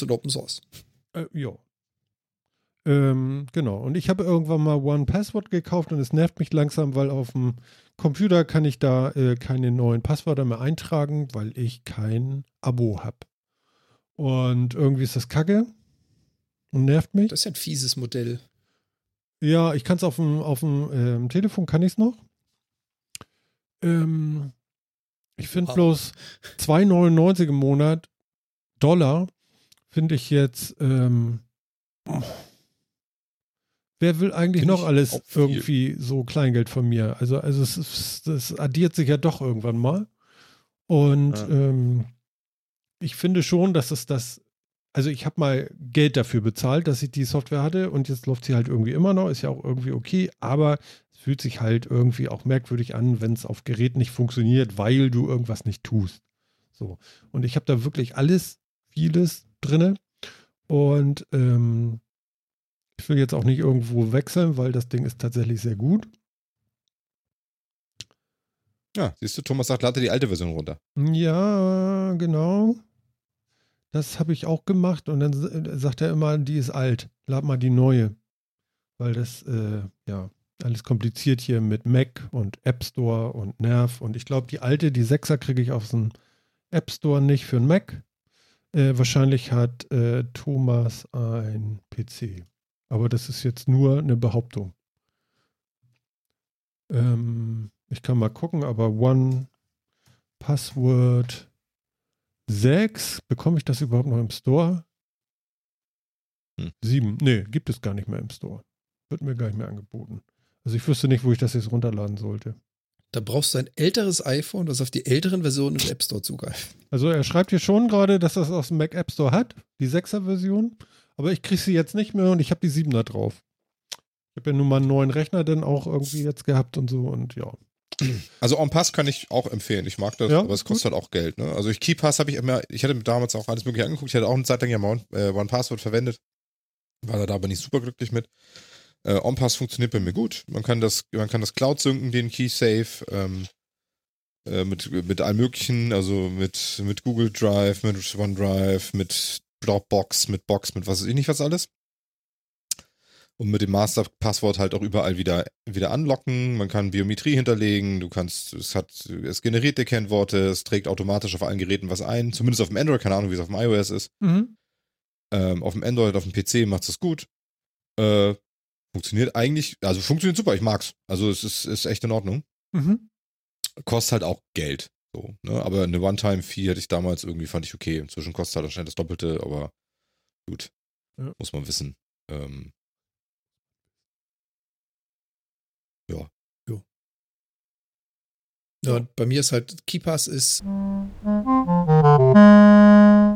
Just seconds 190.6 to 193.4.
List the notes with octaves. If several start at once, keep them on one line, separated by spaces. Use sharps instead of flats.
G3
G#3
C4
F3
D#3
D3
C3
G#3